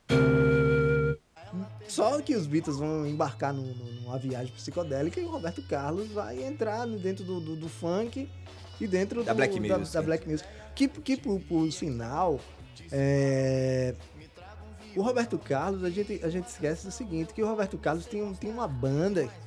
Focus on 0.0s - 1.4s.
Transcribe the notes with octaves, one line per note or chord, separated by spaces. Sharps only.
D2 C3 A#4